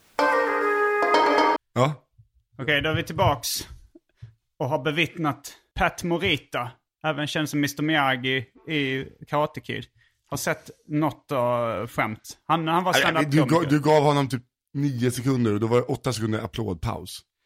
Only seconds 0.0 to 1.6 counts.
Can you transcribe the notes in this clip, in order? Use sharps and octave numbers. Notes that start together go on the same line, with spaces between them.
D4 C5
A#4
G#4
G#4
F4
D#4
D4
D#4 G4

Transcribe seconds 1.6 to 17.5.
Ja. Okej, då är vi tillbaks och har bevittnat Pat Morita, även känd som Mr Miyagi i Karate Kid. Har sett något uh, skämt. Han, han var Du, gav- du gav honom typ nio sekunder och då var det åtta sekunder applådpaus.